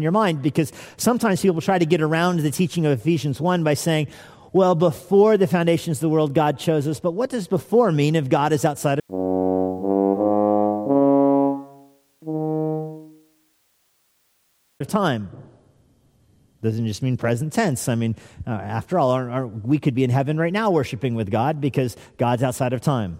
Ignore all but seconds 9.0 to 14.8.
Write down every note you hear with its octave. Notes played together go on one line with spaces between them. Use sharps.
F#2
G2
G#2
C#3
D#3